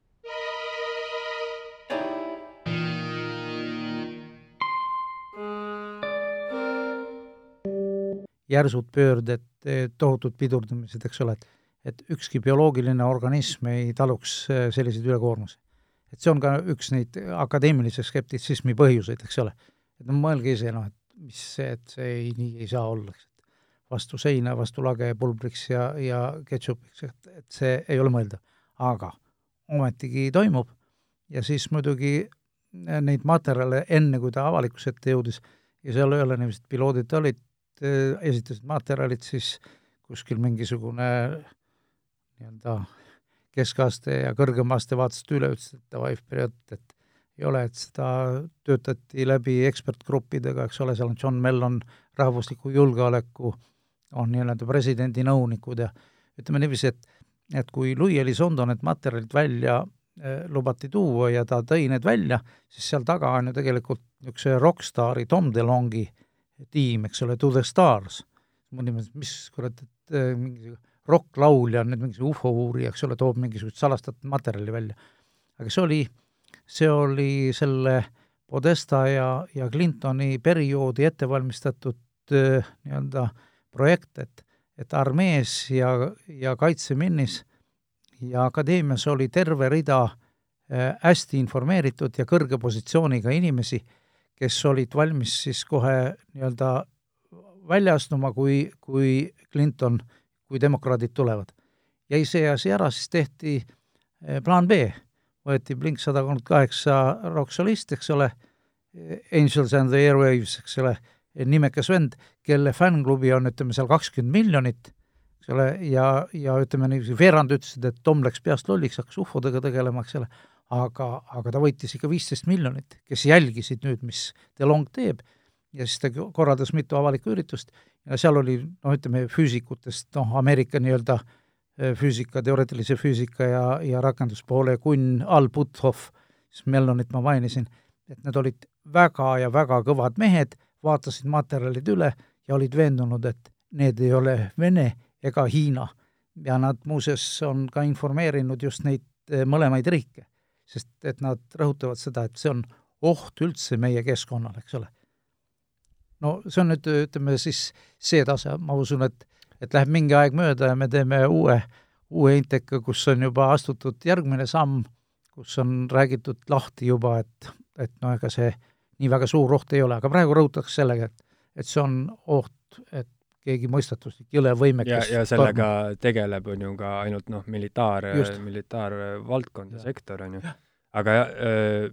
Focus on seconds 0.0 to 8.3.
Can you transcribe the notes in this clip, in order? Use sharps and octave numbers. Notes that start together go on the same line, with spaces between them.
A#4 D#5 B5
D#4 E4 G4 G#4 C#5 D5
A#2 D#3 E3
C6
G#3
D5
C4 A#4
G3